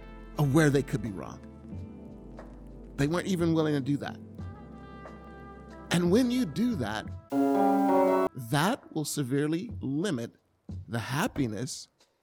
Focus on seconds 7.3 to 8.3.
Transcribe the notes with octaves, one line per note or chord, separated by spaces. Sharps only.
C#3
G3
F#3
E5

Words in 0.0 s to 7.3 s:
of where they could be wrong. They weren't even willing to do that. And when you do that,